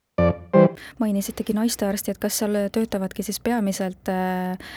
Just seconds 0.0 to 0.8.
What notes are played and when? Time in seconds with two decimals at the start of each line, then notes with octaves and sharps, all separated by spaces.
0.18 F2 D5
0.54 E3 G3 C5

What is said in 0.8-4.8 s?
mainisitegi naistearsti, et kas seal töötavadki siis peamiselt äh,